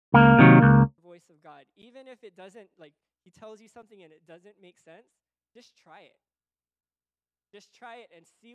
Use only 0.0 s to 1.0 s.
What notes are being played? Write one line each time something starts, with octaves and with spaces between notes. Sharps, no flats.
C#2 A#3
C3 D#3 F#3
C#2